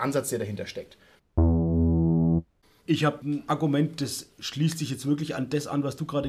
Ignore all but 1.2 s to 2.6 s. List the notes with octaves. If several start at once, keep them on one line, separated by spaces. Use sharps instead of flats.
E2